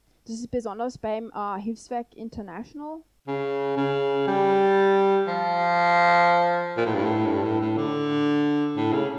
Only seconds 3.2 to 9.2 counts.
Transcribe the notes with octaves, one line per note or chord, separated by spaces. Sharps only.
C#3
C#3
G3
F3
A#2
A2
G2
A2
G2
A2
A2
D3
A2
C#3